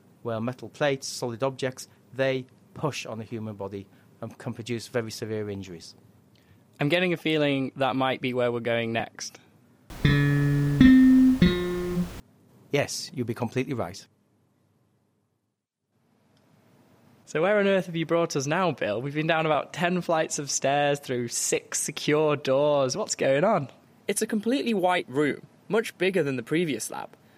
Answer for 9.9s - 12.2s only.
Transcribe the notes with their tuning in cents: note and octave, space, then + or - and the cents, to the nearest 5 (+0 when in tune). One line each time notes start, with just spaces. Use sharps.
D3 -45
C4 -15
F3 +30